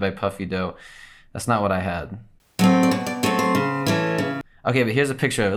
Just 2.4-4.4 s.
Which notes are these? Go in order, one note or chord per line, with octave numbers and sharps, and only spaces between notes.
F#3 A3 C4
D5
B2 C#5
D5
F#3 A3 C4 C#5
C5
C#3
E3 A3 C#4
C#3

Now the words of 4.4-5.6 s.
Okay, but here's a picture of it.